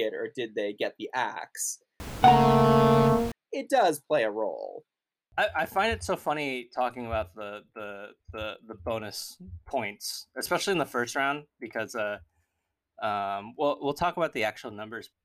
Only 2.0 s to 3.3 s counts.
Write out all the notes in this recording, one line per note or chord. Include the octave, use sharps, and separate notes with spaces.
C#3 A3 A#3 F#5 A#5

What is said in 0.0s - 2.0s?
it or did they get the axe?